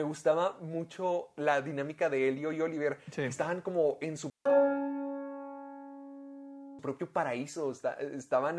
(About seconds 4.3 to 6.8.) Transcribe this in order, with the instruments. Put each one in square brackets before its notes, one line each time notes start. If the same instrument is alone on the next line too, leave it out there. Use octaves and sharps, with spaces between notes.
[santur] C#4 A5